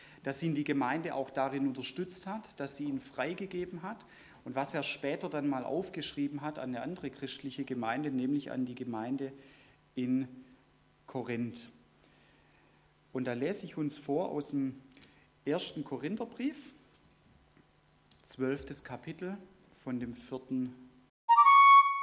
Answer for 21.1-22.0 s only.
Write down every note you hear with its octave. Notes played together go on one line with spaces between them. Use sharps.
A#5
D6
C#6